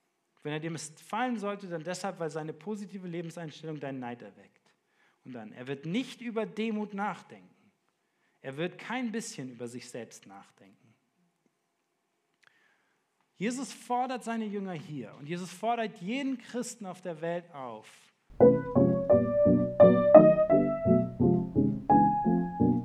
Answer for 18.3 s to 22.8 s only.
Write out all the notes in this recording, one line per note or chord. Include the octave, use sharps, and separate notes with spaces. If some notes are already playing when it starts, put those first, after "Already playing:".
C3 E3 A3 C#4 B4
C3 F3 G#3 C#4 C#5
A#2 G3 B3 D5
B2 F#3 A#3 D4
A#2 F#3 B3 D5
D#3 F#3 A3 D#5
D3 G3 B3 E5
B2 F#3 A3
C3 F3 G#3
C3 D#3 G#3 C#4
C#3 E3 G#3 B3 D4 G#5
F3 A3 C4
B2 F#3 A#3 D4